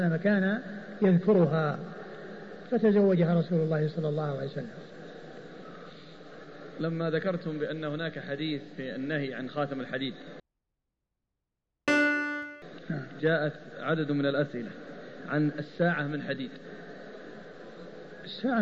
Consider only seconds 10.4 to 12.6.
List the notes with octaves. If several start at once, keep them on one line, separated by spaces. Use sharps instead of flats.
D4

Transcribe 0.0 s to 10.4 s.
الله عليه وسلم كان يذكرها فتزوجها رسول الله صلى الله عليه وسلم. لما ذكرتم بأن هناك حديث في النهي عن خاتم الحديد